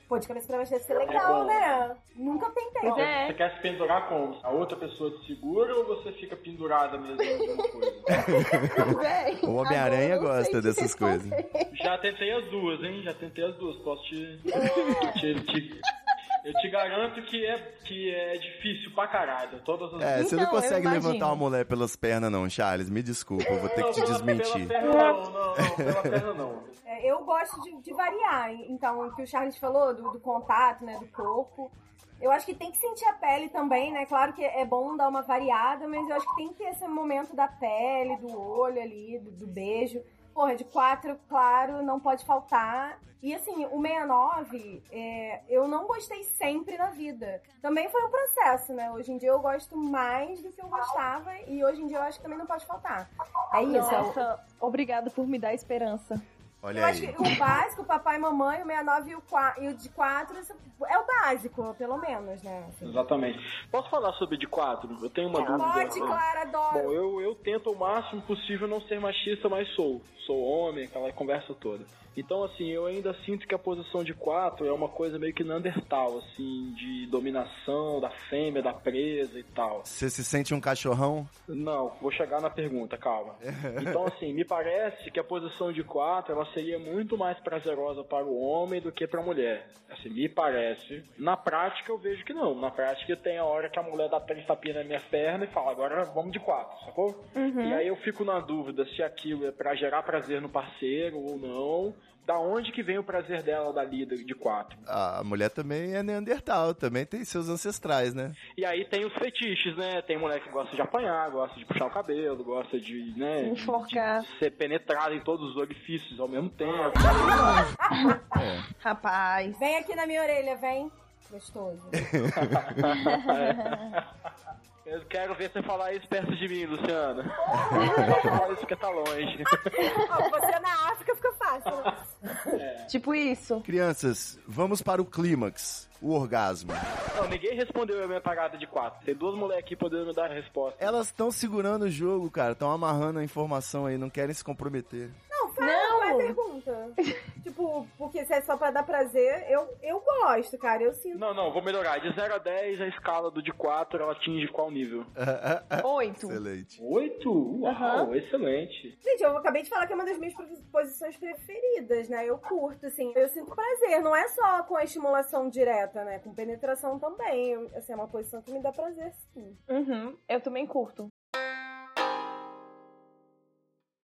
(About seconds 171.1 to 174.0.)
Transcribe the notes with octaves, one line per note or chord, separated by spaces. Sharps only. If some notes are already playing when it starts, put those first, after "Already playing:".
C4
D#3 G3 C4 G#4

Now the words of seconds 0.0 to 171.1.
Pô, de cabeça pra baixo deve ser legal, né? Nunca tentei. Pois é. Você quer se pendurar como? A outra pessoa te segura ou você fica pendurada mesmo coisa? O Homem-Aranha não gosta dessas coisas. Já tentei as duas, hein? Já tentei as duas. Posso te. te, te- eu te garanto que é, que é difícil pra caralho. Todas as É, você não Então, consegue levantar uma mulher pelas pernas, não, Charles. Me desculpa, eu vou ter que te pela- desmentir. Pela perna não, não, não, pela perna não. É, eu gosto de, de variar. Então, o que o Charles falou do, do contato, né, do corpo. Eu acho que tem que sentir a pele também, né? Claro que é bom dar uma variada, mas eu acho que tem que ter esse momento da pele, do olho ali, do, do beijo. Porra, de quatro, claro, não pode faltar. E assim, o 69, é, eu não gostei sempre na vida. Também foi um processo, né? Hoje em dia eu gosto mais do que eu gostava e hoje em dia eu acho que também não pode faltar. É isso. Nossa, obrigada por me dar esperança. Olha Eu acho aí. que o básico, o papai e mamãe, o 69 e o, 4, e o de 4 é o básico, pelo menos, né? Exatamente. Posso falar sobre de quatro? Eu tenho uma dúvida. Pode, Clara, adoro. Bom, eu, eu tento o máximo possível não ser machista, mas sou. Sou homem, aquela conversa toda. Então, assim, eu ainda sinto que a posição de quatro é uma coisa meio que Neandertal, assim, de dominação da fêmea, da presa e tal. Você se sente um cachorrão? Não, vou chegar na pergunta, calma. Então, assim, me parece que a posição de quatro ela seria muito mais prazerosa para o homem do que para a mulher. Assim, me parece. Na prática, eu vejo que não. Na prática, tem a hora que a mulher dá três tapinhas na minha perna e fala, agora vamos de quatro, sacou? E aí eu fico na dúvida se aquilo é para gerar prazer no parceiro ou não. Da onde que vem o prazer dela dali de de quatro? A mulher também é neandertal, também tem seus ancestrais, né? E aí tem os fetiches, né? Tem mulher que gosta de apanhar, gosta de puxar o cabelo, gosta de, né? Enforcar. de ser penetrada em todos os orifícios ao mesmo tempo. Rapaz. Vem aqui na minha orelha, vem. Gostoso. Eu quero ver você falar isso perto de mim, Luciana. Não fala isso que tá longe. Ó, você na África fica fácil. né? Tipo isso. Crianças, vamos para o clímax, o orgasmo. Não, ninguém respondeu a minha parada de quatro. Tem duas mulheres aqui podendo me dar a resposta. Elas estão segurando o jogo, cara, estão amarrando a informação aí, não querem se comprometer. Não, é a pergunta? tipo, porque se é só pra dar prazer, eu, eu gosto, cara. Eu sinto. Não, não, vou melhorar. De 0 a 10, a escala do de 4, ela atinge qual nível? Oito. Excelente. 8? Uau, excelente. Gente, eu acabei de falar que é uma das minhas posições preferidas, né? Eu curto, assim. Eu sinto prazer. Não é só com a estimulação direta, né? Com penetração também. Assim, é uma posição que me dá prazer, sim. Uhum. Eu também curto.